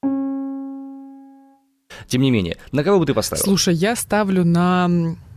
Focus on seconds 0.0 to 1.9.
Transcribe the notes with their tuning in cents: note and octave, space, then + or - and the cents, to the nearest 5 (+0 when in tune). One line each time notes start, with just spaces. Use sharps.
C#4 -35